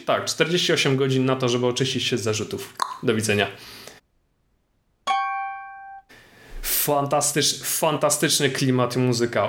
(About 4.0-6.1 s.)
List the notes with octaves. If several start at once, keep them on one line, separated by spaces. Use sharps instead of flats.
G5 C#6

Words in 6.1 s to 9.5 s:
Fantastycz, fantastyczny klimat i muzyka.